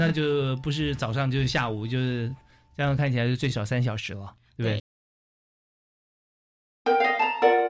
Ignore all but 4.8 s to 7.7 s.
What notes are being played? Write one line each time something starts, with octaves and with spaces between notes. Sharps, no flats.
A#4 G5
D#5 F5
A5 A#5
F4 A#4 D5 F#5